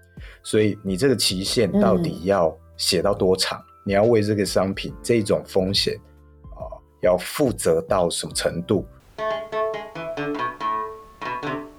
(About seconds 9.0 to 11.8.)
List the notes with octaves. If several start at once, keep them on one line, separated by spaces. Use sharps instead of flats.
A3
G#3
A3
G#3
E3
D3
A2
B2
A2
A2
B2
D3
C3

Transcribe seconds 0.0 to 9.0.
所以你这个期限到底要写到多长？嗯、你要为这个商品这种风险啊、呃，要负责到什么程度？